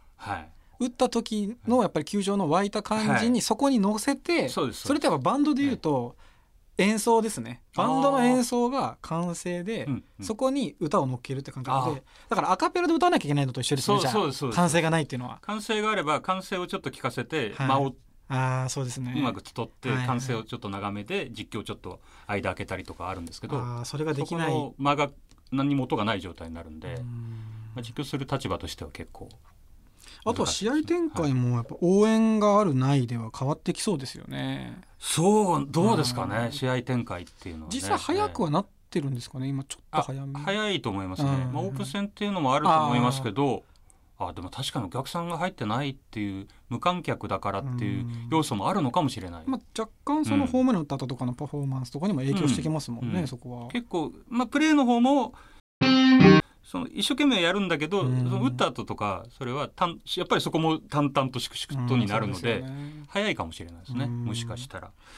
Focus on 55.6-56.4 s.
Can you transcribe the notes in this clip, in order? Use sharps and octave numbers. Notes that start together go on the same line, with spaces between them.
C4
F#2 D#3 G4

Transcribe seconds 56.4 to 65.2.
その一生懸命やるんだけど、その打った後とか、それはたん、やっぱりそこも淡々と粛々とになるので、早いかもしれないですね、もしかしたら。